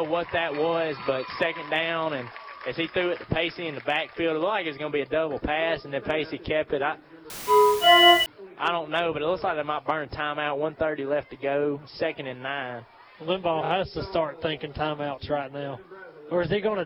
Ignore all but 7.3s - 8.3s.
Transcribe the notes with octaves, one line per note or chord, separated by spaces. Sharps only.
G#4 B5
F4 E5 F#7